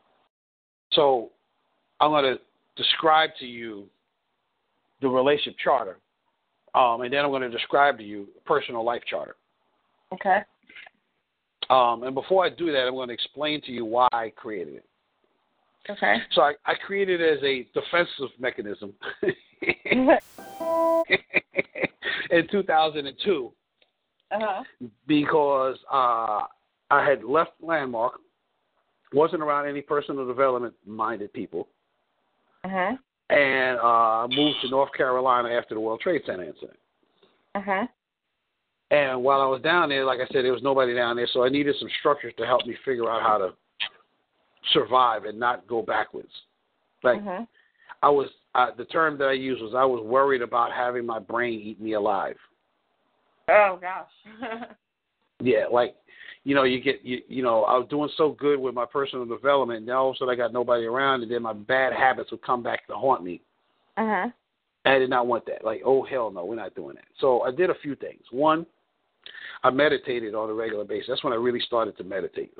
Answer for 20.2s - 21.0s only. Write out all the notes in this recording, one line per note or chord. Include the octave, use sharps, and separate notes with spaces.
G5
E4